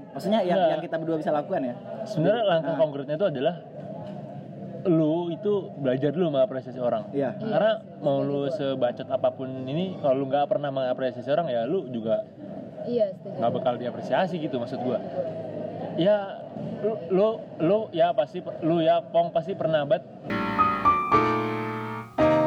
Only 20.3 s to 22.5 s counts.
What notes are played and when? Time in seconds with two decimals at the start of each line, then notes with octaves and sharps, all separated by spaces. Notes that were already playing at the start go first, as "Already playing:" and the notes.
Already playing: A#1 A2 G3
20.59 D#6
20.85 D6
21.12 A#2 A3 D#4 A4 D6
22.18 C3 D#3 A#3 D#5